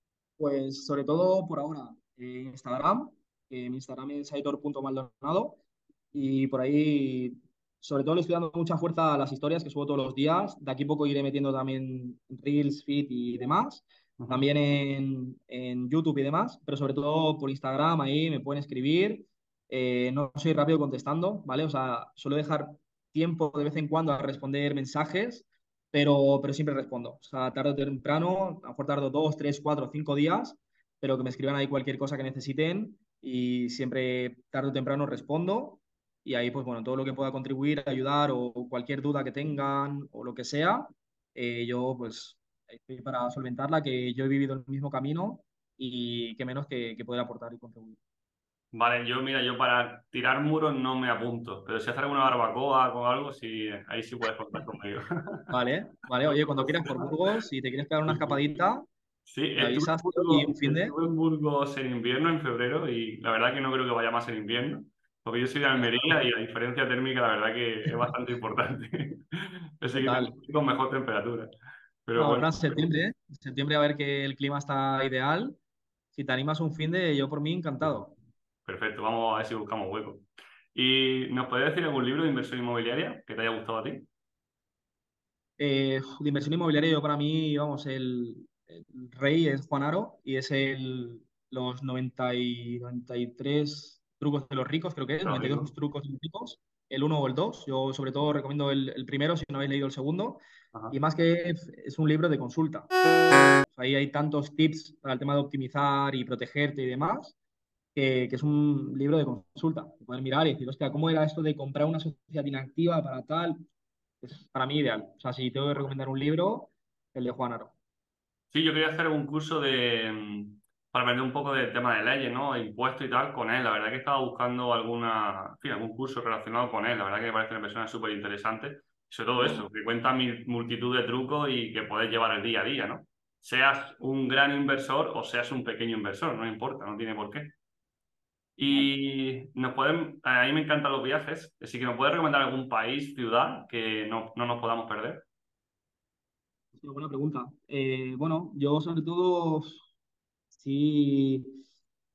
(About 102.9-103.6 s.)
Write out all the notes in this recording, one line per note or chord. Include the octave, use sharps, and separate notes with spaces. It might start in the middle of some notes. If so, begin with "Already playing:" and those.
Already playing: F#4
E3
C#3